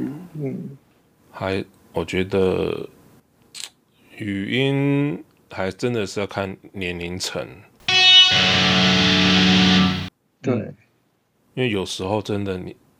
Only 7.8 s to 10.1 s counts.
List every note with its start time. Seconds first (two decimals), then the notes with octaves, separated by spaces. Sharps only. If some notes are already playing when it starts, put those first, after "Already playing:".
7.89 F#4
8.32 F#2 D3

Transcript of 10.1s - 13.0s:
对，因为有时候真的你